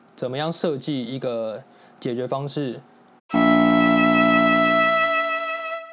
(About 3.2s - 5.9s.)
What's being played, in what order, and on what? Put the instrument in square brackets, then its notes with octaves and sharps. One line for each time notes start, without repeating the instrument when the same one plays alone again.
[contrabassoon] A#1 [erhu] E5